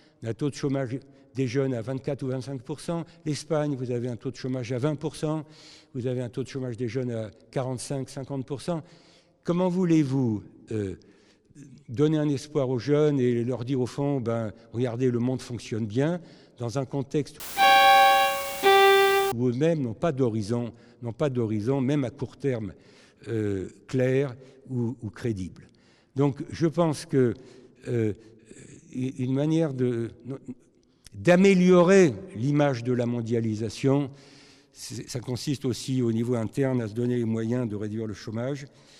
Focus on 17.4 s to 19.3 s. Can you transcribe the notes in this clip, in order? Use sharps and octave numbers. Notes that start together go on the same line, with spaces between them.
C#5 G5
G4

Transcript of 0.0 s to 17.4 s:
un taux de chômage des jeunes à 24 ou 25% L'Espagne, vous avez un taux de chômage à 20% vous avez un taux de chômage des jeunes à 45, 50% Comment voulez-vous euh, donner un espoir aux jeunes et leur dire au fond, ben, regardez, le monde fonctionne bien, dans un contexte